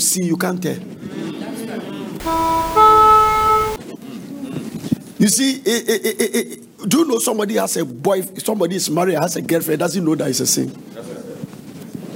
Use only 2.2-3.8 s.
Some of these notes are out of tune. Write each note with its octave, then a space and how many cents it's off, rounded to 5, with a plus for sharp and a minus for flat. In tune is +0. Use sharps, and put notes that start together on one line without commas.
E4 -15
A4 -30